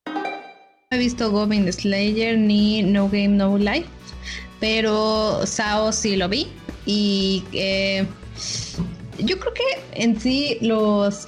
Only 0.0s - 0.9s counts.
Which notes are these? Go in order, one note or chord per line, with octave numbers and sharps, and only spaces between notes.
D#4
G4
G5